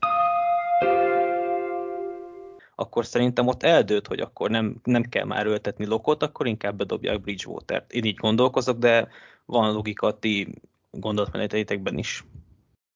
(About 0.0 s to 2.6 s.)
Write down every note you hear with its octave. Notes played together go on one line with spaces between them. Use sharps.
F5 D#6
F4 G4 C5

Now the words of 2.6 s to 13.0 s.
akkor szerintem ott eldőlt, hogy akkor nem, nem kell már öltetni Lokot, akkor inkább bedobják Bridgewater-t. Én így gondolkozok, de van logika a ti gondolatmeneteitekben is.